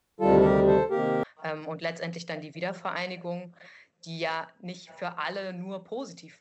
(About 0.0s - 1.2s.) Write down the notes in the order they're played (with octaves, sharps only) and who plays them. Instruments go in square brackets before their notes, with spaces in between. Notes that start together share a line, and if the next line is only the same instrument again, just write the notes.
[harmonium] D2 C3 D#3 G3 F4 A4
A4
G4 A#4
A4 C5
C3 D#3 A#3 G4 A#4